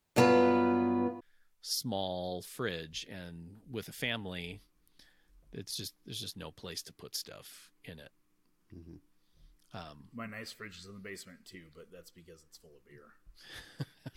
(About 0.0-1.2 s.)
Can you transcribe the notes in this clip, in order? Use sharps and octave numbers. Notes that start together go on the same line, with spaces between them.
G2 F#3 B3 F4 B4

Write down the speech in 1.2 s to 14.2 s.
small fridge and with a family it's just there's just no place to put stuff in it. Mm-hmm. Um, My nice fridge is in the basement too, but that's because it's full of beer.